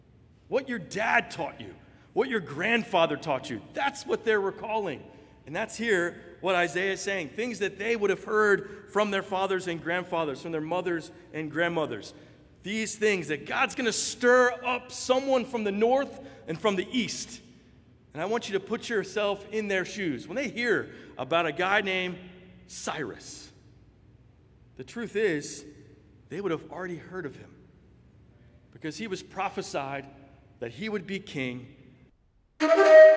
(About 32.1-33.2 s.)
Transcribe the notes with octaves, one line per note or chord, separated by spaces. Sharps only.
D#4
E5
G4
D#5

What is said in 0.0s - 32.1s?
What your dad taught you, what your grandfather taught you. That's what they're recalling. And that's here what Isaiah is saying things that they would have heard from their fathers and grandfathers, from their mothers and grandmothers. These things that God's going to stir up someone from the north and from the east. And I want you to put yourself in their shoes. When they hear about a guy named Cyrus, the truth is, they would have already heard of him because he was prophesied that he would be king